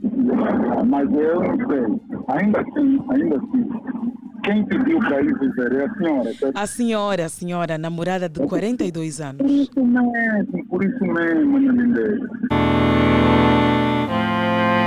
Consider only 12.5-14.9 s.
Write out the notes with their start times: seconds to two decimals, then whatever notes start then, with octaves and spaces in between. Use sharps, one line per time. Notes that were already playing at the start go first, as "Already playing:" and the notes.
Already playing: E2 B2 A3 D4
14.10 A2 F3 C4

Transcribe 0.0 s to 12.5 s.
Mas eu não sei. Ainda assim, ainda assim, quem pediu para ir viver é a senhora. certo? A senhora, a senhora, namorada de 42 Por anos. isso mesmo, por isso mesmo, minha linda.